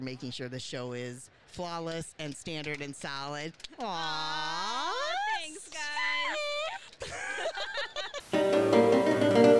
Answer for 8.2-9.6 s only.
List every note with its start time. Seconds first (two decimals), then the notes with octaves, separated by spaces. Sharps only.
8.33 G3 D#4
8.53 A2 D4
8.73 G3 A#3
8.92 G3 C4
9.06 D#4
9.11 A2
9.21 D4
9.31 G3 A#3
9.44 D4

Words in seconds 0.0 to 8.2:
making sure the show is flawless and standard and solid. Aww. Aw, thanks, guys.